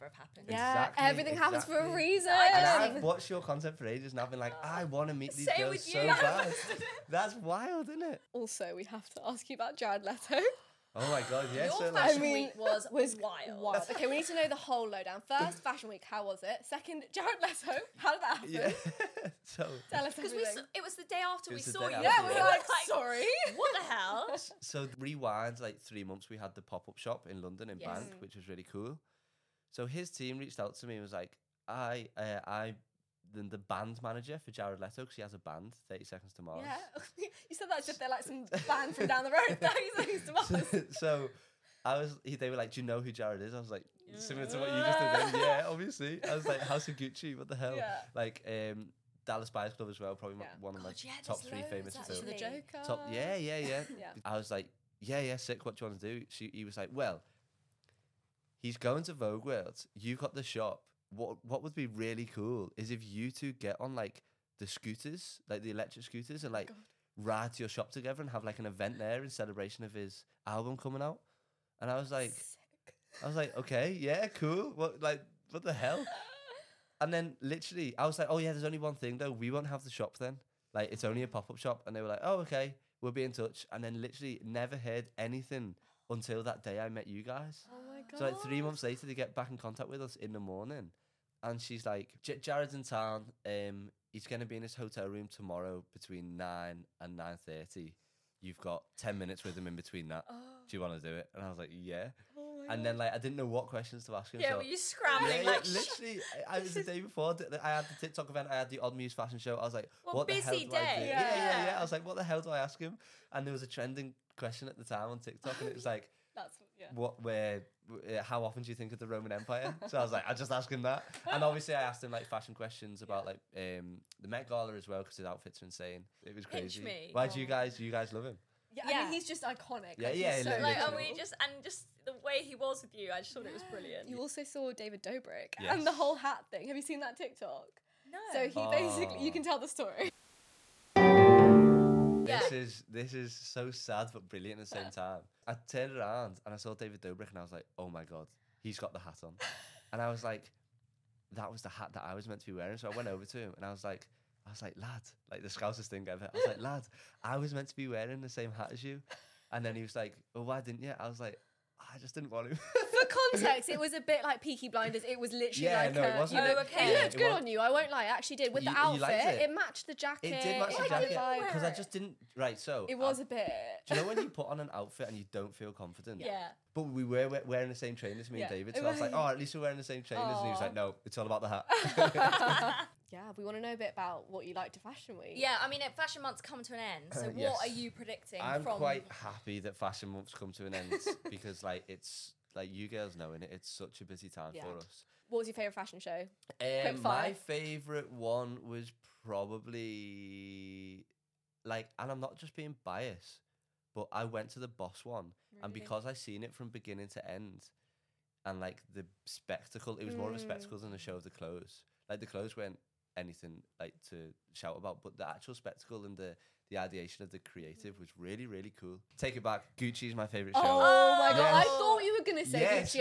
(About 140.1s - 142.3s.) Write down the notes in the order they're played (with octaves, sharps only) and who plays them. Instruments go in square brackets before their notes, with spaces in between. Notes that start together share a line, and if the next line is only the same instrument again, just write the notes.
[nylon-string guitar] F#2 B3 [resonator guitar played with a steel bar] G4
[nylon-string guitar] A#2
D2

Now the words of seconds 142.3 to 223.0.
Yeah. This is this is so sad but brilliant at the same time. I turned around and I saw David Dobrik and I was like, oh my god, he's got the hat on, and I was like, that was the hat that I was meant to be wearing. So I went over to him and I was like. I was like, lad, like the scousest thing ever. I was like, lad, I was meant to be wearing the same hat as you. And then he was like, well, why didn't you? I was like, I just didn't want to. For context, it was a bit like Peaky Blinders. It was literally Yeah, like no, it a, wasn't you know, a- okay. It Yeah, looked it good on you. I won't lie. I actually did with You- the you outfit. liked it? it. matched the jacket. it did match the jacket because I just didn't. Right, so It was I- a bit. Do you know when you put on an outfit and you don't feel confident? Yeah. But we were wearing the same trainers, me Yeah. and David. So I was like, oh, at least we're wearing the same trainers. And he was like, no, it's all about the hat. Yeah, we want to know a bit about what you liked to Fashion Week. Yeah, I mean, Fashion Month's come to an end. So, uh, what Yes. are you predicting I'm from? quite happy that Fashion Month's come to an end because, like, it's like you girls knowing it, it's such a busy time Yeah. for us. What was your favorite fashion show? Um, my favorite one was probably like, and I'm not just being biased, but I went to the boss one, and because I seen it from beginning to end, and like the spectacle, it was more of a Mm. spectacle than a show of the clothes. Like the clothes weren't anything like to shout about, but the actual spectacle and the the ideation of the creative was really really cool. Take it back, Gucci's my favorite show. Oh my god! I thought you were gonna say Yes, Gucci.